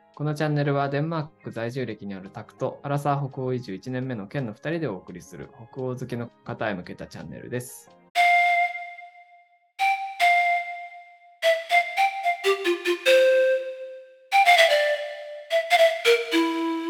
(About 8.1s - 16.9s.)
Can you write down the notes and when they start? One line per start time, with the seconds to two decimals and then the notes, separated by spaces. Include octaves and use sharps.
8.16 F5
9.79 G5
10.20 F5
11.43 E5
11.71 F5
11.97 G5
12.24 F5
12.44 G4
12.65 F4
12.85 F4
13.06 C5
14.32 G5
14.45 F5
14.58 E5
14.70 D5
15.51 E5
15.71 F5
15.78 E5
16.05 A#4
16.32 E4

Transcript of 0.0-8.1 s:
このチャンネルはデンマーク在住歴にあるタクとアラサー北欧移住1年目の県の2人でお送りする北欧好きの方へ向けたチャンネルです。